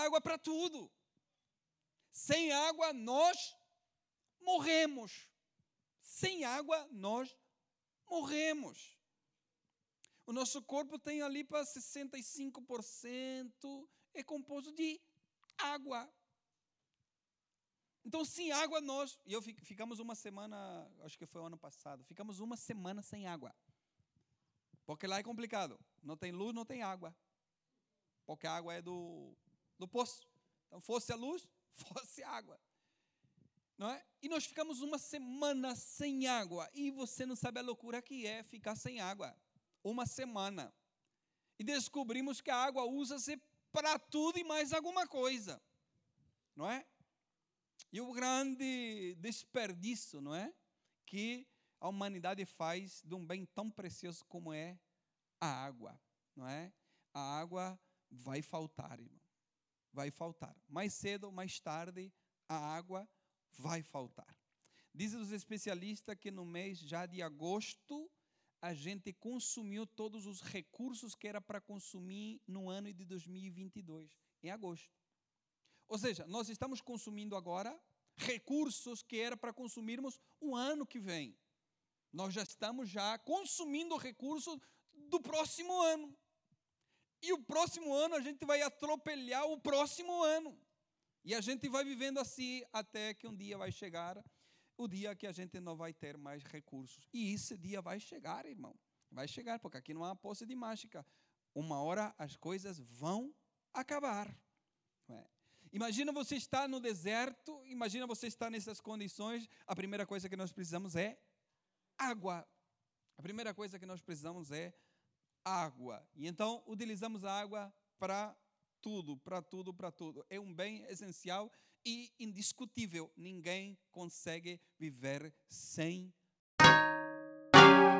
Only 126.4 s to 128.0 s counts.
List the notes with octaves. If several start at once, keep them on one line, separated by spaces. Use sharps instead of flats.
D#4 C#5
F#3 C#4 G4 D5 F5 G#5